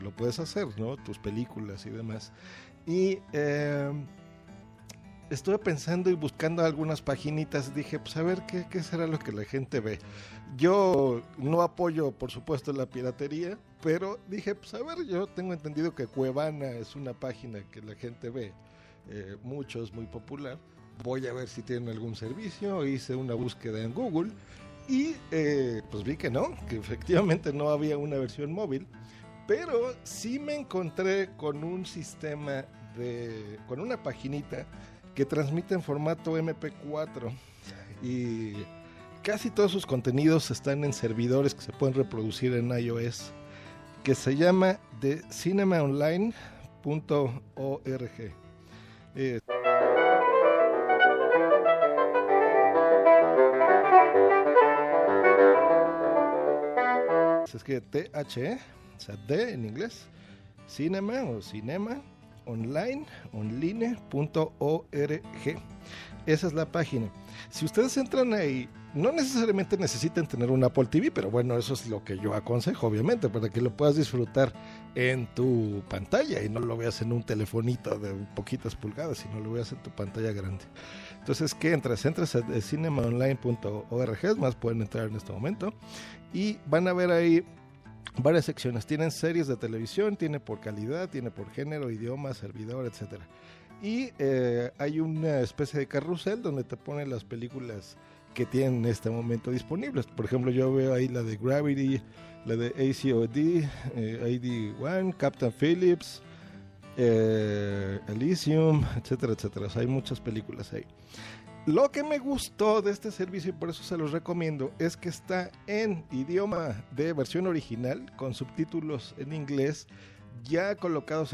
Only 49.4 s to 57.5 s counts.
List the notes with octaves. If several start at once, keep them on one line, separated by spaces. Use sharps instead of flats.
B2 D5
B2 E5
C2
E3 F#5
F#2
B4
F#2
C5
E3 D5
C2 E5
B2
C2 F#5
F#5
C2
D5
E3 C5
B4
E3 C5
F#2 D5
E3 E5
D3 E5
G2 C5
G2 B4
D3 G4
E3 A4
G4
G2
E3
G2
E3 E4
E2
C3
C3
E4
G2 F#4
D3 G4
F#4
D3 E4
G2
D3 G4
D3
B4
D3 A4
D3
E3
G2
G2 F#4
G2
D2 E4
E3
E3
D2
D2 D4
D2
D3
D3
E2 B3
E2
E3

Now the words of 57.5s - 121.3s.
se escribe T-H-E o sea, D en inglés, cinema o cinema online, online.org. Esa es la página. Si ustedes entran ahí, no necesariamente necesitan tener un Apple TV, pero bueno, eso es lo que yo aconsejo, obviamente, para que lo puedas disfrutar en tu pantalla y no lo veas en un telefonito de poquitas pulgadas, sino lo veas en tu pantalla grande. Entonces, ¿qué entras? Entras a cinemaonline.org, más, pueden entrar en este momento y van a ver ahí varias secciones. Tienen series de televisión, tiene por calidad, tiene por género, idioma, servidor, etc. Y eh, hay una especie de carrusel donde te ponen las películas que tienen en este momento disponibles. Por ejemplo, yo veo ahí la de Gravity, la de ACOD, eh, ID1, Captain Phillips, eh, Elysium, etcétera, etcétera. hay muchas películas ahí. Lo que me gustó de este servicio y por eso se los recomiendo es que está en idioma de versión original con subtítulos en inglés ya colocados